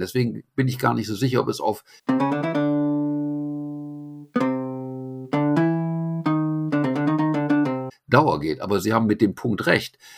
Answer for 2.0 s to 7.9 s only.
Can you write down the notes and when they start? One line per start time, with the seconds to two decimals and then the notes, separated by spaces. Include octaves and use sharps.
2.09 C3 C4
2.20 C#3 C#4
2.32 D3 D4
2.43 E3 E4
2.55 D3 D4
4.36 B3
4.40 C3 C4
5.33 D3 D4
5.56 E3 E4
6.26 D#3 D#4
6.72 D3 D4
6.84 C3 C4
6.96 D3 D4
7.07 D#3 D#4
7.19 D#3 D#4
7.34 D3 D4
7.50 D3 D4
7.65 C3 C4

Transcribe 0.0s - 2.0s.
Deswegen bin ich gar nicht so sicher, ob es auf